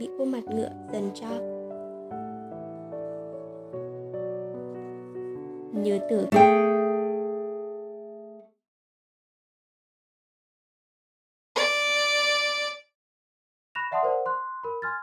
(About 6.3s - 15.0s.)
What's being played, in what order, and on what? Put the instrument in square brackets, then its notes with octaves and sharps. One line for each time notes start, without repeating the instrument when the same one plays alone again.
[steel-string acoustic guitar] A3 G#4 G5
[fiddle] D5
[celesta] B5 C#6 F#6 A#6 E7 F7
D5 E5 F#5 A5 C6 D#6
A#4 C5 D5 F#5
C6 F#6
A#4 B5
G#5 C6 F6 G#6 A6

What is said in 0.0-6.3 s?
bị cô mặt ngựa dần cho. Nhớ tử